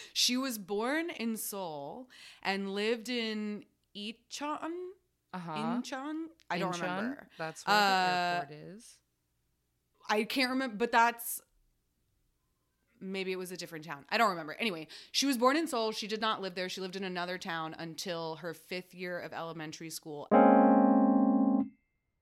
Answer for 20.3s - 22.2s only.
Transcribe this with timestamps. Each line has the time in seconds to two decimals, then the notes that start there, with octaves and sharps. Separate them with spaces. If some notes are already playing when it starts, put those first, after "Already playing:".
20.31 G#3 A#3 C4 C#4